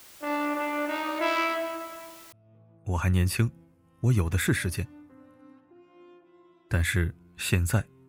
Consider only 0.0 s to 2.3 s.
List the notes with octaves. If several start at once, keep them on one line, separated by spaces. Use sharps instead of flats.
D4
D4
D#4
E4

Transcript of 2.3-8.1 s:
：“我还年轻，我有的是时间。”但是现在，